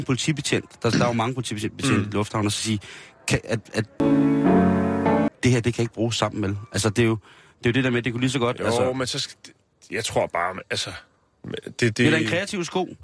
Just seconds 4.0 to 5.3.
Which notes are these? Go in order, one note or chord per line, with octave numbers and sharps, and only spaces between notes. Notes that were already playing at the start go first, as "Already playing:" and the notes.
Already playing: D3 A3 C#4 E4
F#2 C#3 F#3 A3
E3 A3 D4 A4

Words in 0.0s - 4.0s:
en politibetjent, der, der er jo mange politibetjente mm. i lufthavnen, og så sige, kan, at, at